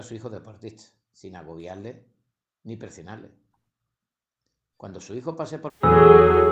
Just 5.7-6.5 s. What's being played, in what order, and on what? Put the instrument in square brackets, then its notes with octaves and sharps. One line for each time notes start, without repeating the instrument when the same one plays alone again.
[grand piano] E2 [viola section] F#3 G#4 [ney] A4 [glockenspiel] E6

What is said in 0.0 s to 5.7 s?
a su hijo deportista, sin agobiarle ni presionarle. Cuando su hijo pase por